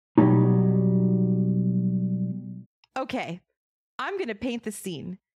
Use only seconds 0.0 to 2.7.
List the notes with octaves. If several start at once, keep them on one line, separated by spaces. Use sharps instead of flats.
B2 F#3 G3 A3 C#4 D#4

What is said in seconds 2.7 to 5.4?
Okay, I'm going to paint the scene.